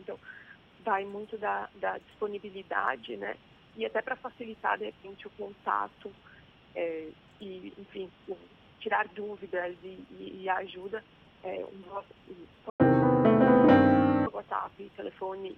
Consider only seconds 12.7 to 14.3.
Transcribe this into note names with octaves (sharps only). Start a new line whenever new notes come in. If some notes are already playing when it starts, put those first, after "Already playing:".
E2 C3 D#3 C4
B3
A3
C4
B3
D#4
G2 D#3 C4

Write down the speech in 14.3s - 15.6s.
WhatsApp, telefone,